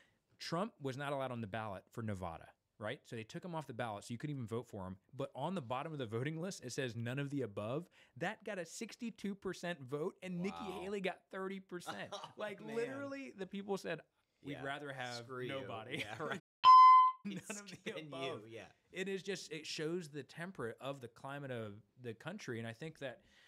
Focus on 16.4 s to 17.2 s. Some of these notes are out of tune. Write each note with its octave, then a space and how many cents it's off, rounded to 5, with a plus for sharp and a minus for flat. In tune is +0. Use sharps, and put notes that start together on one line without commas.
C6 -35